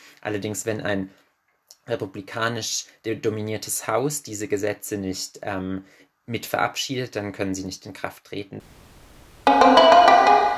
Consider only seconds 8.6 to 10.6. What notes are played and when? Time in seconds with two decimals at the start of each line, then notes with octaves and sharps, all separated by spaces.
9.47 C#4
9.61 C4
9.77 E4
9.92 F4
10.08 G4
10.27 G#4